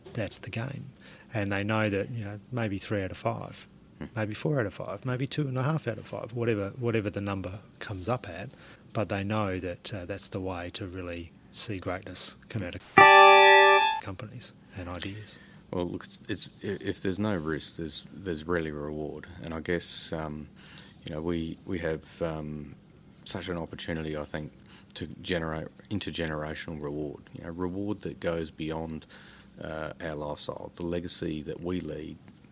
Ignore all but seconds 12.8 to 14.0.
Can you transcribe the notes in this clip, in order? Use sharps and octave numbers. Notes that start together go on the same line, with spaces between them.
G4 D5 G#5 A5